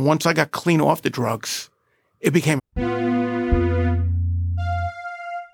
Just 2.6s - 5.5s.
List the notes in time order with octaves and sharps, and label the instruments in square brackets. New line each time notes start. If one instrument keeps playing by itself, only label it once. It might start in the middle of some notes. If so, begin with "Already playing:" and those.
[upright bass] A2 [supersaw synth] B3 F4
[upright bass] F2 A#3
[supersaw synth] F5